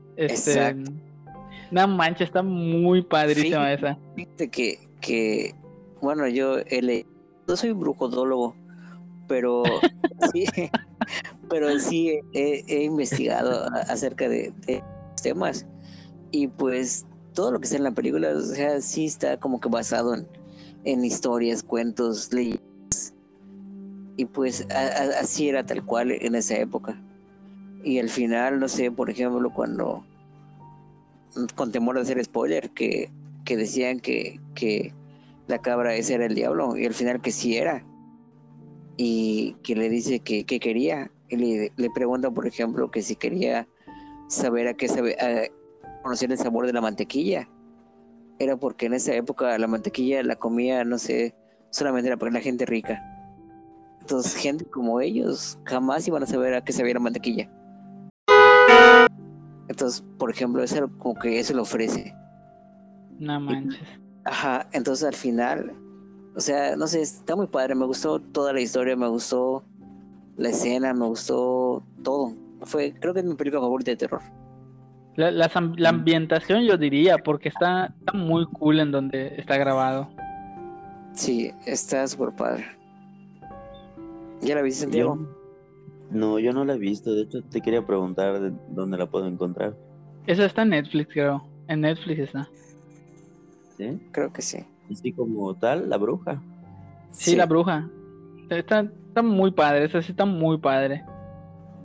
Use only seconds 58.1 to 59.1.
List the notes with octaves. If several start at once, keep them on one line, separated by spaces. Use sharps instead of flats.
G#4 B4
A#3 B3 A#4 F#5